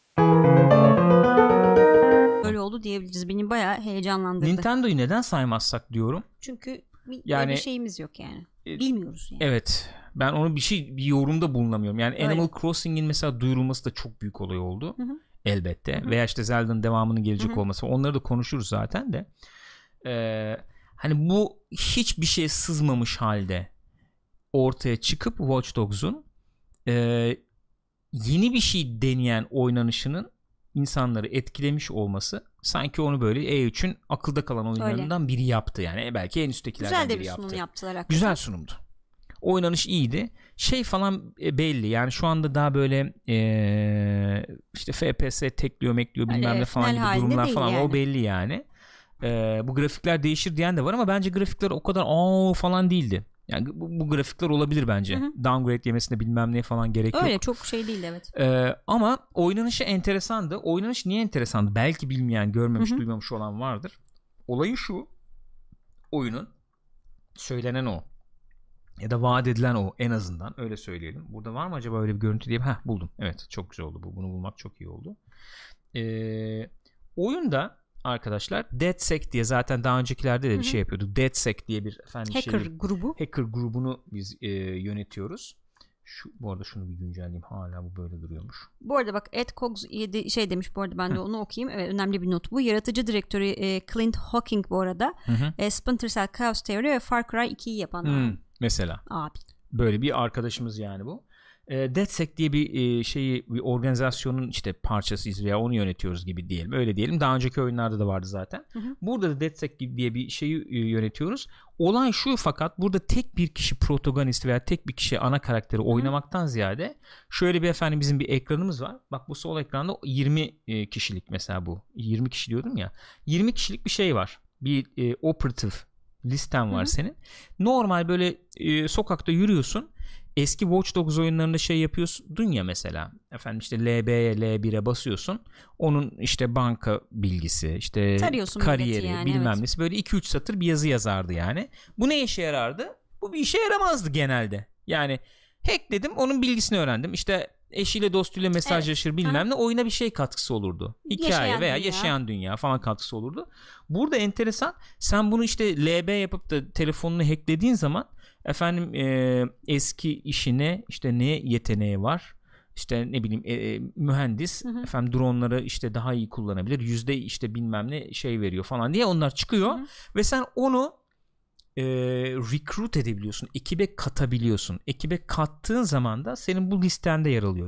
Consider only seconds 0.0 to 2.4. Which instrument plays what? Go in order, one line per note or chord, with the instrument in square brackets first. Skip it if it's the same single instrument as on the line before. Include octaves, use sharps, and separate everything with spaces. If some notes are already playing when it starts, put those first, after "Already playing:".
[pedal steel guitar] E3 [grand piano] G#4
[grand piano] A#4
[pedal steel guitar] C#3 [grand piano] B4
[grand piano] C5
[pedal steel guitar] A3 [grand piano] D5
[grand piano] C#5
[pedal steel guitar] F3 [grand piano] C5
[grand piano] B4
[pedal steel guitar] B3 [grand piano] B4
[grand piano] A4
[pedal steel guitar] F#3 [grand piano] A#4
[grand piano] A#4
[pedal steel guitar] D#4 [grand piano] A#4
[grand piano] A#4
[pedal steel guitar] C4
[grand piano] A#4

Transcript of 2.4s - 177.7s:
öyle oldu diyebiliriz. Beni bayağı heyecanlandırdı. Nintendo'yu neden saymazsak diyorum. Çünkü bir, Yani- bir şeyimiz yok yani. Bilmiyoruz yani. Evet. Ben onu bir şey bir yorumda bulunamıyorum. Yani Öyle. Animal Crossing'in mesela duyurulması da çok büyük olay oldu. Hı hı. Elbette. Hı hı. Veya işte Zelda'nın devamının gelecek Hı hı. olması. Onları da konuşuruz zaten de. Ee, hani bu hiçbir şey sızmamış halde ortaya çıkıp Watch Dogs'un e, yeni bir şey deneyen oynanışının insanları etkilemiş olması sanki onu böyle E3'ün akılda kalan oyunlarından biri yaptı yani. E, belki en üsttekilerden Güzel de biri bir yaptı. sunum yaptılar hakikaten. Güzel sunumdu. Oynanış iyiydi. Şey falan e, belli. Yani şu anda daha böyle e, işte FPS tekliyor mekliyor bilmem Öyle ne falan gibi durumlar falan yani. o belli yani. E, bu grafikler değişir diyen de var ama bence grafikler o kadar aa falan değildi. Yani bu, bu grafikler olabilir bence. Hı hı. Downgrade yemesine bilmem ne falan gerek yok. Öyle çok şey değil evet. Ee, ama oynanışı enteresandı. Oynanış niye enteresandı? Belki bilmeyen, görmemiş, Hı hı. duymamış olan vardır. Olayı şu. Oyunun söylenen o. Ya da vaat edilen o en azından öyle söyleyelim. Burada var mı acaba öyle bir görüntü diye? Heh buldum. Evet çok güzel oldu bu. Bunu bulmak çok iyi oldu. Ee, oyunda arkadaşlar DeadSec diye zaten daha öncekilerde de Hı bir hı. şey yapıyorduk. DeadSec diye bir efendim Hacker şey, grubu. hacker grubunu biz e, yönetiyoruz. Şu, bu arada şunu bir güncelleyeyim. Hala bu böyle duruyormuş. Bu arada bak Ed Cogs 7 şey demiş bu arada ben de onu okuyayım. Evet, önemli bir not bu. Yaratıcı direktörü e, Clint Hawking bu arada. Hı hı. E, Splinter Cell Chaos Theory ve Far Cry 2'yi yapan Hmm, mesela abi. böyle bir arkadaşımız yani bu. E, DeadSec diye bir e, şeyi bir organizasyonun işte parçasıyız veya onu yönetiyoruz gibi diyelim. Öyle diyelim. Daha önceki oyunlarda da vardı zaten. Hı hı. Burada da DeadSec gibi diye bir şeyi e, yönetiyoruz. Olay şu fakat burada tek bir kişi protagonist veya tek bir kişi ana karakteri oynamaktan ziyade şöyle bir efendim bizim bir ekranımız var. Bak bu sol ekranda 20 e, kişilik mesela bu. 20 kişi diyordum ya. 20 kişilik bir şey var. Bir e, operative listen var Hı hı. senin. Normal böyle e, sokakta yürüyorsun. Eski Watch Dogs oyunlarında şey yapıyorsun ya mesela. Efendim işte LB'ye L1'e basıyorsun. Onun işte banka bilgisi, işte Tarıyorsun kariyeri, yani, bilmem evet. nesi böyle 2-3 satır bir yazı yazardı yani. Bu ne işe yarardı? Bu bir işe yaramazdı genelde. Yani hackledim onun bilgisini öğrendim. İşte eşiyle dostuyla mesajlaşır bilmem ne oyuna bir şey katkısı olurdu. Hikaye Yaşayan veya dünya. yaşayan dünya falan katkısı olurdu. Burada enteresan sen bunu işte LB yapıp da telefonunu hacklediğin zaman efendim e, eski işine işte ne yeteneği var? İşte ne bileyim e, e, mühendis Hı hı. efendim dronları işte daha iyi kullanabilir yüzde işte bilmem ne şey veriyor falan diye onlar çıkıyor. Hı hı. ve sen onu e, recruit edebiliyorsun ekibe katabiliyorsun. Ekibe kattığın zaman da senin bu listende yer alıyor.